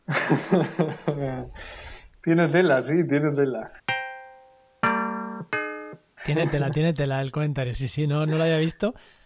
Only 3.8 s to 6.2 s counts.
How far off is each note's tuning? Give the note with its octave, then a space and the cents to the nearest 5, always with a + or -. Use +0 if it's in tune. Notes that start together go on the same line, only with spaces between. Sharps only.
C5 +0 G5 +0 A#5 +5
G3 -5 A#3 -45 D5 +0
D#4 -35 G#4 +35